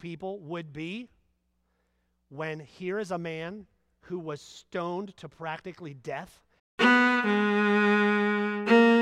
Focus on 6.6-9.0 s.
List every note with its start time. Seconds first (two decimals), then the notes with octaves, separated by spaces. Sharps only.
6.79 B3
7.26 G#3
8.67 A#3